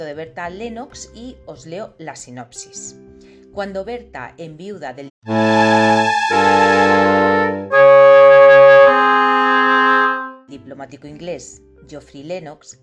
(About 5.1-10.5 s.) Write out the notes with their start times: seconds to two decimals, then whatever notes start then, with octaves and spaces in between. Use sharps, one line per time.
5.25 A2 G#5 A5
6.31 G2 F4 A4 A#4
7.72 G#4 C#5
8.86 C4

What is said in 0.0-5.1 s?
de Berta Lennox y os leo la sinopsis. Cuando Berta, enviuda del